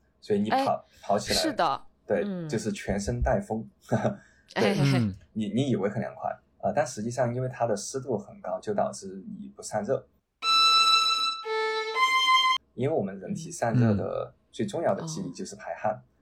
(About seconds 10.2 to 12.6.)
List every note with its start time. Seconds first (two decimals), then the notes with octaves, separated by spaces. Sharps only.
10.45 E6
11.45 A4
11.96 C6